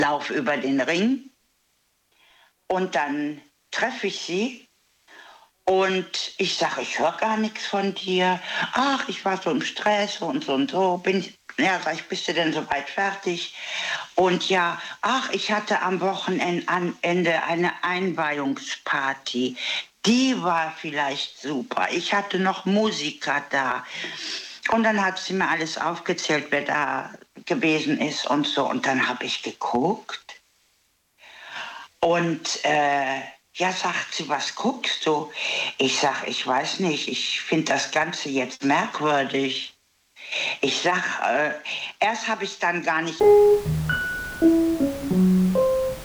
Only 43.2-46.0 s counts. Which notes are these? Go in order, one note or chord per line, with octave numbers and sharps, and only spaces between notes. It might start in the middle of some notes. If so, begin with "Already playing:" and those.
G#4
D#2
F#6
E4
C#4
F#3
C5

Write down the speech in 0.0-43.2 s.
laufe über den Ring und dann treffe ich sie und ich sage, ich höre gar nichts von dir. Ach, ich war so im Stress und so und so. Bin ich, ja, sag ich, bist du denn soweit fertig? Und ja, ach, ich hatte am Wochenende eine Einweihungsparty. Die war vielleicht super. Ich hatte noch Musiker da. Und dann hat sie mir alles aufgezählt, wer da gewesen ist und so. Und dann habe ich geguckt. Und äh, ja, sagt sie, was guckst du? Ich sag, ich weiß nicht, ich finde das Ganze jetzt merkwürdig. Ich sag, äh, erst habe ich dann gar nicht,